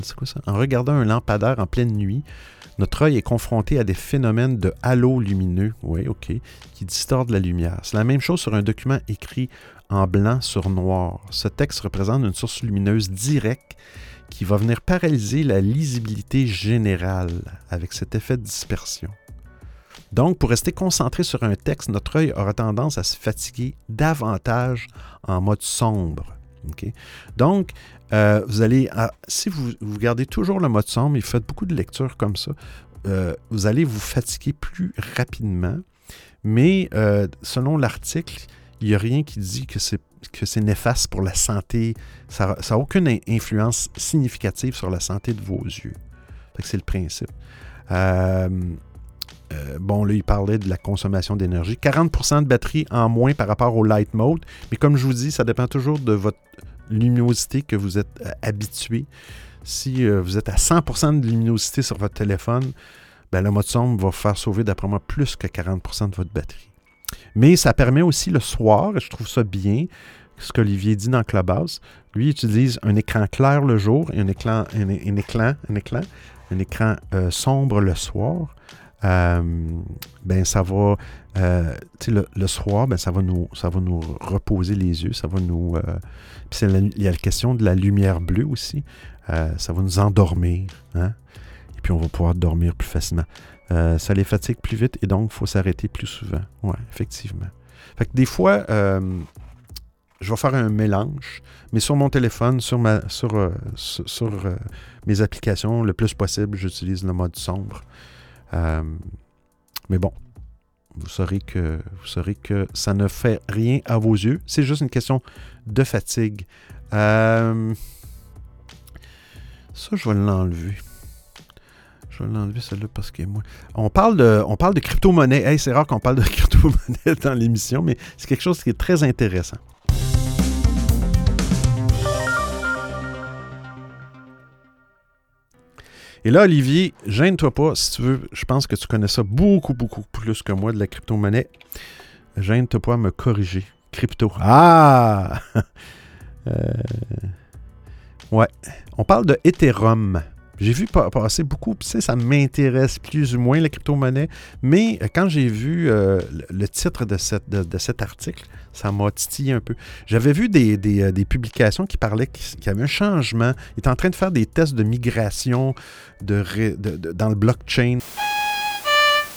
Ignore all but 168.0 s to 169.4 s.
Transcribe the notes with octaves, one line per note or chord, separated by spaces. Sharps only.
G#5
D5